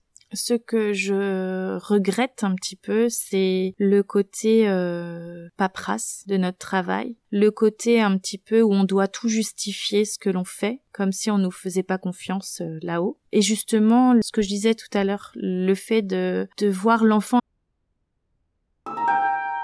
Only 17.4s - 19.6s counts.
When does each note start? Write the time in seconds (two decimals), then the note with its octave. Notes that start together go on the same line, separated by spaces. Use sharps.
18.86 E6
18.97 A#5
19.08 G5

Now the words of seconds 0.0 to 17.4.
Ce que je regrette un petit peu, c'est le côté euh, paperasse de notre travail, le côté un petit peu où on doit tout justifier ce que l'on fait, comme si on nous faisait pas confiance euh, là-haut. Et justement, ce que je disais tout à l'heure, le fait de, de voir l'enfant